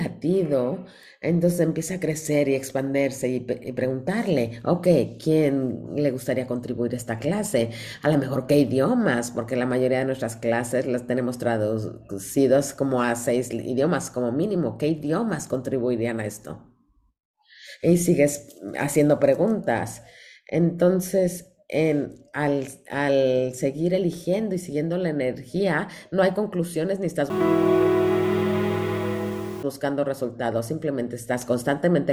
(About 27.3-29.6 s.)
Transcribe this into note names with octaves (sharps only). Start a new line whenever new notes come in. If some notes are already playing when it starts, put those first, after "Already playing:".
Already playing: G#2 E3 G#3 E4 F#4
E4
F#4